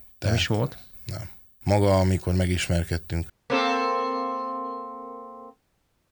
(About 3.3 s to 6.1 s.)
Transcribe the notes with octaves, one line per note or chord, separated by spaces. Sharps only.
A#3 C4 A4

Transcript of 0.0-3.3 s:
nem is volt? Nem. Maga, amikor megismerkedtünk